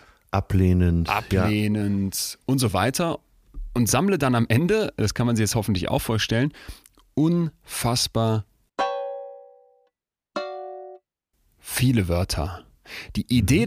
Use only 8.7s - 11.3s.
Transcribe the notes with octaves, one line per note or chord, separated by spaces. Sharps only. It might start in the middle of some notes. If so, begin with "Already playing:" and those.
B4 C#5 G5 A5
F#4 D5 F5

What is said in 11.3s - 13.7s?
viele Wörter. Die Idee mhm.